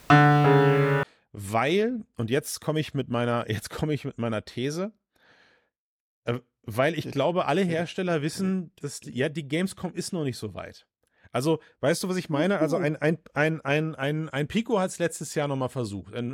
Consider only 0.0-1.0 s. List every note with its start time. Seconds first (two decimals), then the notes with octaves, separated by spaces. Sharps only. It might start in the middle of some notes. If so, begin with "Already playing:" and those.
0.10 D3
0.44 C#3